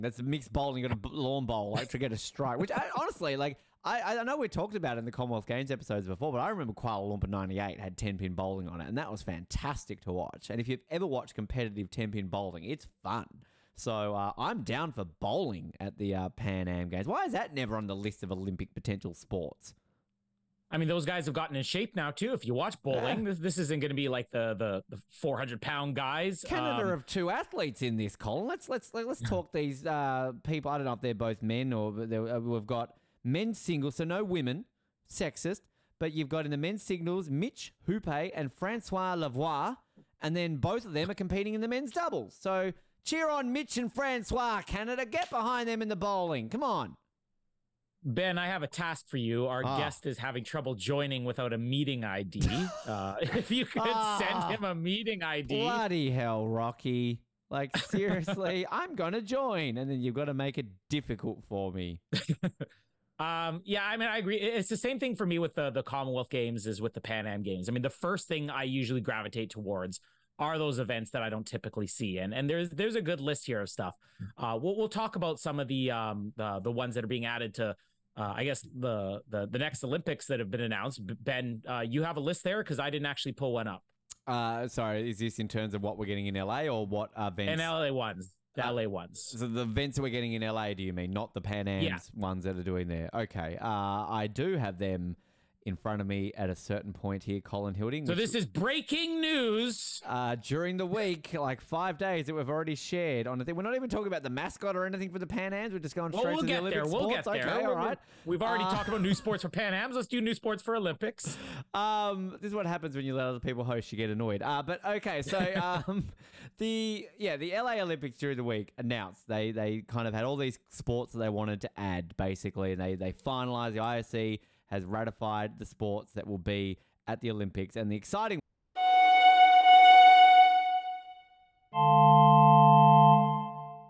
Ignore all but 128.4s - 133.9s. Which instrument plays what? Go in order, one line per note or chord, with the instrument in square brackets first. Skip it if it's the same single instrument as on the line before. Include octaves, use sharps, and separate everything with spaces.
[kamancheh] F#5
F#5
[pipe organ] D3 G#3 F5 A5 C6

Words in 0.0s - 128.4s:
That's mixed bowling. You got a lawn bowl like to get a strike. Which I, honestly, like, I, I know we talked about it in the Commonwealth Games episodes before, but I remember Kuala Lumpur '98 had 10 pin bowling on it, and that was fantastic to watch. And if you've ever watched competitive 10 pin bowling, it's fun. So uh, I'm down for bowling at the uh, Pan Am Games. Why is that never on the list of Olympic potential sports? I mean, those guys have gotten in shape now too. If you watch bowling, this, this isn't going to be like the the, the 400 pound guys. Canada Um, have two athletes in this, Colin. Let's let's let's talk these uh, people. I don't know if they're both men or uh, we've got men's singles, so no women, sexist. But you've got in the men's singles Mitch Hupé and Francois Lavoie, and then both of them are competing in the men's doubles. So cheer on Mitch and Francois, Canada. Get behind them in the bowling. Come on. Ben, I have a task for you. Our Ah. guest is having trouble joining without a meeting ID. uh, if you could Ah. send him a meeting ID. Bloody hell, Rocky. Like seriously, I'm gonna join, and then you've got to make it difficult for me. Um, yeah, I mean, I agree. It's the same thing for me with the the Commonwealth Games as with the Pan Am Games. I mean, the first thing I usually gravitate towards are those events that I don't typically see, and and there's there's a good list here of stuff. Uh, we'll we'll talk about some of the um the the ones that are being added to. Uh, I guess the, the the next Olympics that have been announced. Ben, uh, you have a list there because I didn't actually pull one up. Uh, sorry, is this in terms of what we're getting in LA or what events? In LA ones. the LA ones. So the events that we're getting in LA, do you mean not the Pan Am's Yeah. ones that are doing there? Okay, uh, I do have them in front of me at a certain point here, Colin Hilding. So this is breaking news. uh, during the week, like five days that we've already shared on the thing. We're not even talking about the mascot or anything for the Pan Ams. We're just going Well, straight we'll to the get Olympic there. We'll sports. get there. Okay, all We're- right. We've already Uh, talked about new sports for Pan Am's. Let's do new sports for Olympics. Um, this is what happens when you let other people host. You get annoyed. Uh, but okay, so um, the yeah, the LA Olympics during the week announced they they kind of had all these sports that they wanted to add basically, and they they finalized. The IOC has ratified the sports that will be at the Olympics, and the exciting